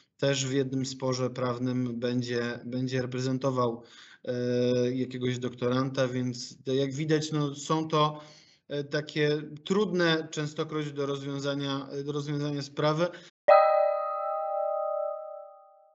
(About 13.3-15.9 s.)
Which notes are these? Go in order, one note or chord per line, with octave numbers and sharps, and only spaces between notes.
D5 D#5 G5 D#6 E6